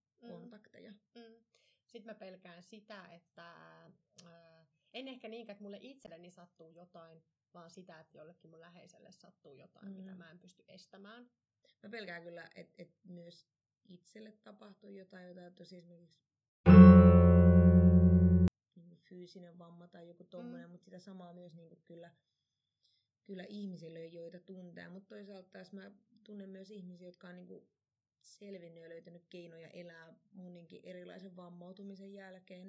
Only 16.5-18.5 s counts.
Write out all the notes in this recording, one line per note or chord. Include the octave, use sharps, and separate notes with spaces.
F2 F#3 E6